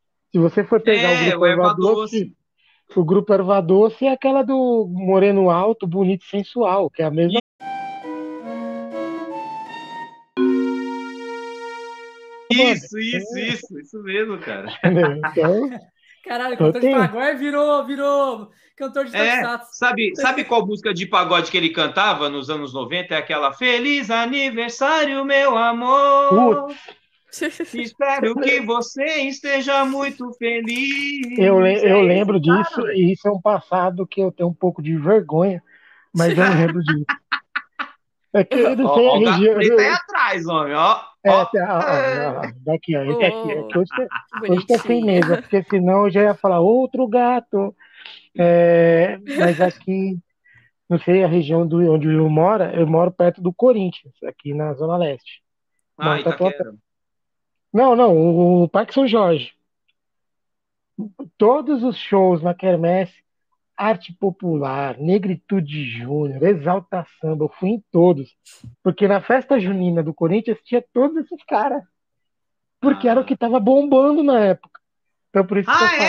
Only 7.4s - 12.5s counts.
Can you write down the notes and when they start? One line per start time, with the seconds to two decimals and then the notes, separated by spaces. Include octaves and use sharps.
7.62 G5
8.00 D#4 B4
8.42 A#3 C#5
8.92 E4 C#5
9.32 A5
9.68 A#5
10.37 C4 F#4 A#4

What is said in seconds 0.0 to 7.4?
Se você for pegar é, o grupo o Erva, Erva Doce, Doce o grupo Erva Doce é aquela do Moreno Alto, Bonito Sensual, que é a mesma